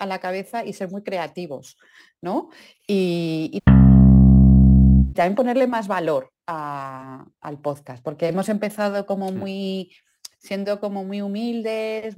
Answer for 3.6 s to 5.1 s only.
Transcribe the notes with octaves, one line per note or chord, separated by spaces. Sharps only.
C2